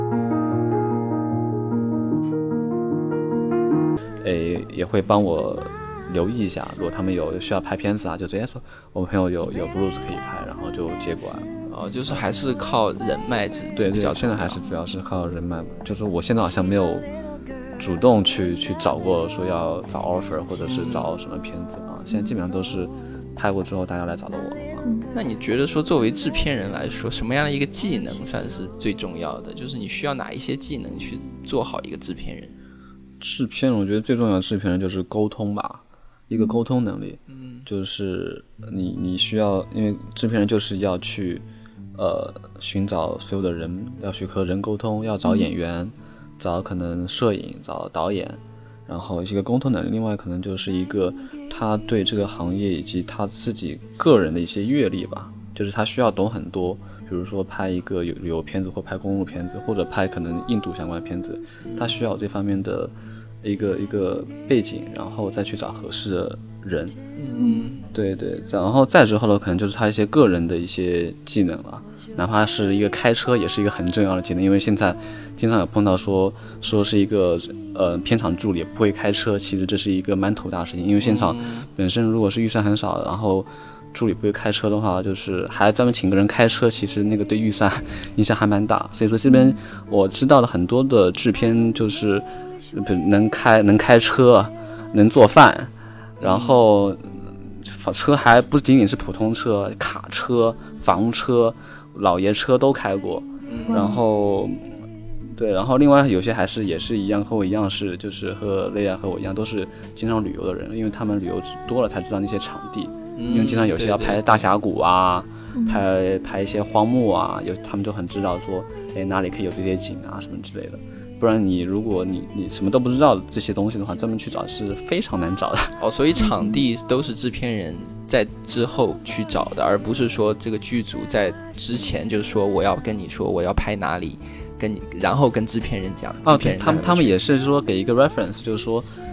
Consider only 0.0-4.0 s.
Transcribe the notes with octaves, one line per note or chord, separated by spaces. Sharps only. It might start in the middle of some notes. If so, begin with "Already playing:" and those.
Already playing: A#2 G#4
A#3
D#4
A#2
G#4
A#3
D#4
A#2
G#4
A#3
D#4
D#3
A#4
A#3
F4
D#3
A#4
A#3
F4
D#3